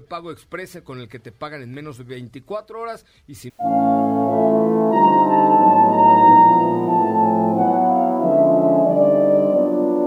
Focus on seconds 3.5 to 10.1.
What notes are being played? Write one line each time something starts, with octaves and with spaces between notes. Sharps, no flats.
A2 E3 A3 C#4 F5
E3 A3 C#4 F4 E5
D3 G3 C4 D#4 A#5
A5
A2 F#3 B3 D#4 A5
A#5
A#2 F3 G#3 B3 E4
A2 F3 A3 C4 A5
G#5
F#3 B3 E4 F#5
F5
D3 F3 G#3 C#4 F4 E5
E5
D3 G3 C4 D#4 D5
F#3 B3 D4 F4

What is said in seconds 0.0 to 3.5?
de pago express con el que te pagan en menos de 24 horas y si